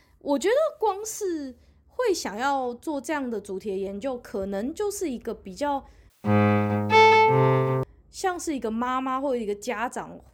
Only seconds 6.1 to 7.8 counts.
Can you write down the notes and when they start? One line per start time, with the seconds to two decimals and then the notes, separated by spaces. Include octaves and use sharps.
6.26 G#2
6.91 A4
7.28 C3